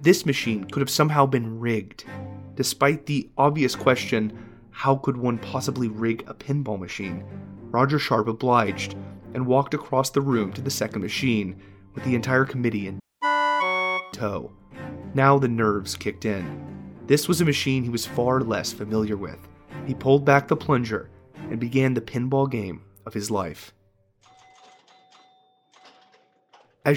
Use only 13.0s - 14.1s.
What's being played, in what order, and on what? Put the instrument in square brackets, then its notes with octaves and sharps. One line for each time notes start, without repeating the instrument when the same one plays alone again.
[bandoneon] D4 B5
F#3 C#6